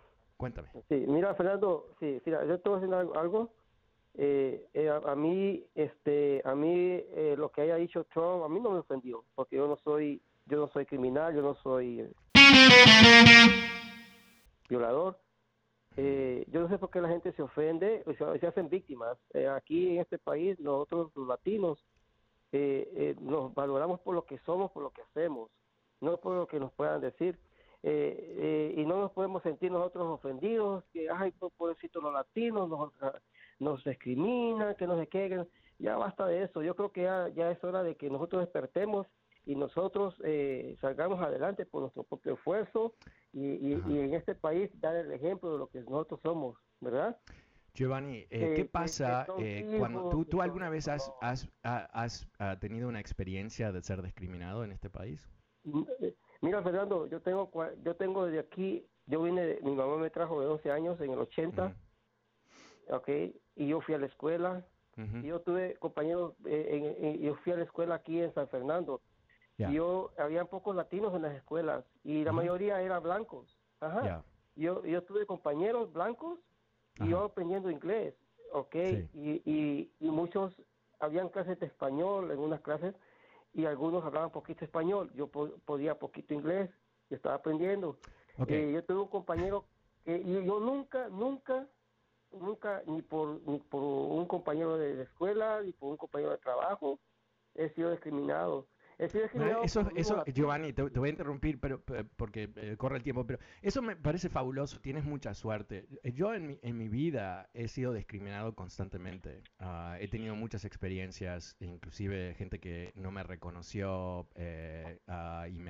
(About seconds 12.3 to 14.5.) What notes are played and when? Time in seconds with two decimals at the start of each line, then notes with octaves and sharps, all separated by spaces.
12.36 C#4
12.54 C4
12.70 B3
12.86 A3
13.03 A#3
13.26 A#3